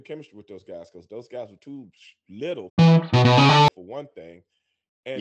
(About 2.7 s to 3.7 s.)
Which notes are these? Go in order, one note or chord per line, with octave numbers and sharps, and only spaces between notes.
E3
B2
B2
C#3
D3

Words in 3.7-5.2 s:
for one thing, and